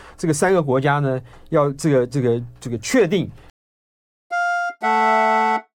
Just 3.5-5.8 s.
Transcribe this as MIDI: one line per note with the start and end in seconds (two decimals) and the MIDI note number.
4.31 4.69 77
4.83 5.56 57
4.83 5.56 76
4.83 5.56 78